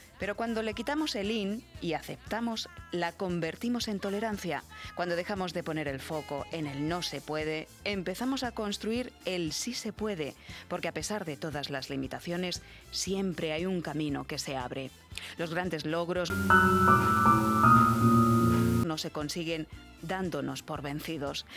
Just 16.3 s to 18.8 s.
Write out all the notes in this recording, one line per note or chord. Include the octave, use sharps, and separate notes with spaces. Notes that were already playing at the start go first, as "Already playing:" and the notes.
Already playing: F#2 G3 F6
F#3 E6 F#6
A2 D6 E6
A2 D6 E6
A#2 D#6 F6
A#2
F2